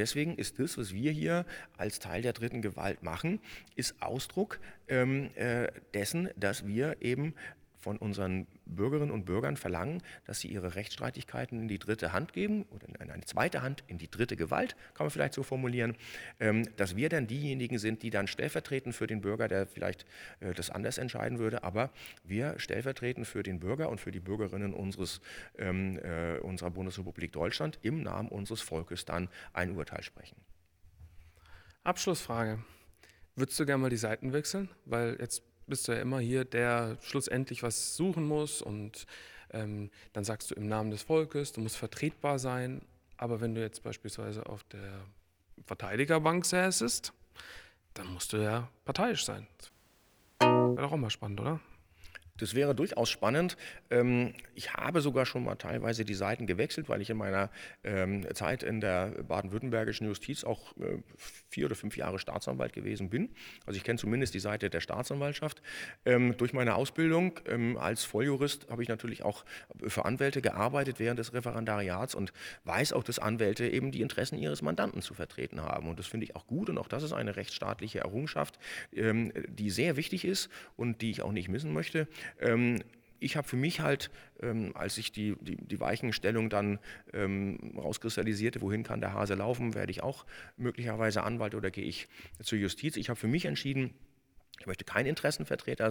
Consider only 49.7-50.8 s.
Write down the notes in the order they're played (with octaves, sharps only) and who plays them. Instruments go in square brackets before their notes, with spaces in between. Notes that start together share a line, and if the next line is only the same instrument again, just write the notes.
[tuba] B2 [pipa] D4 D#4